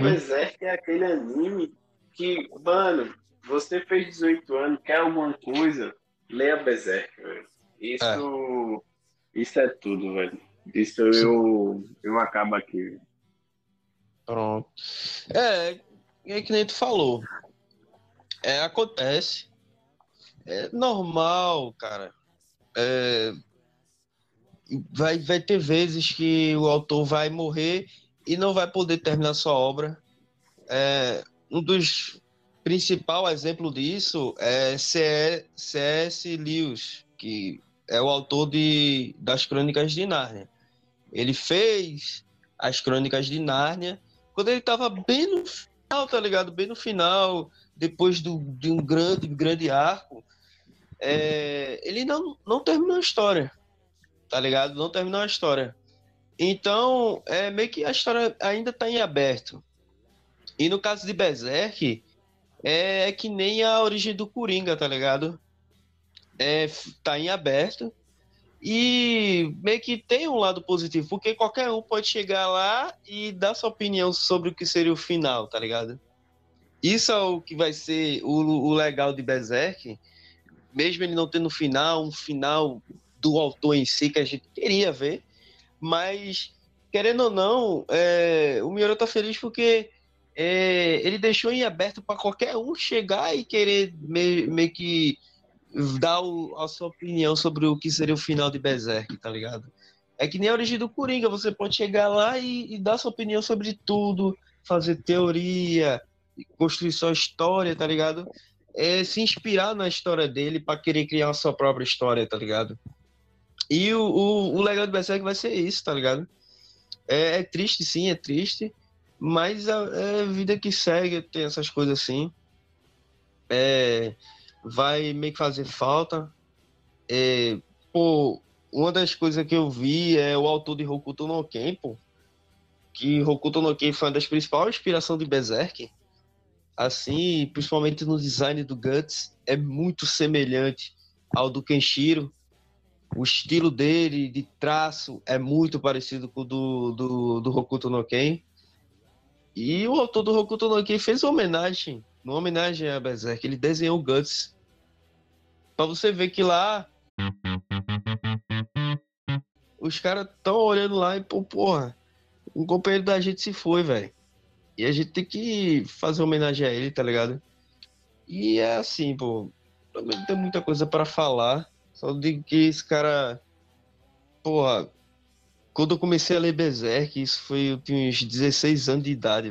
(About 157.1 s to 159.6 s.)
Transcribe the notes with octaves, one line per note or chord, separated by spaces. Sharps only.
G2
F#2
G2
G#2
A2
A2
A2
D3
C#3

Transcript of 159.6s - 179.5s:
os caras estão olhando lá e, pô, porra, um companheiro da gente se foi, velho. E a gente tem que fazer homenagem a ele, tá ligado? E é assim, pô, também não tem muita coisa para falar. Só digo que esse cara, porra, quando eu comecei a ler Berserk, isso foi, eu tinha uns 16 anos de idade,